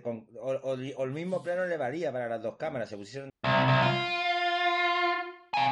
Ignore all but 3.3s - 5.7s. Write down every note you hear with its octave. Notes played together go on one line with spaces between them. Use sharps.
C2
C2
F4
F5 G#5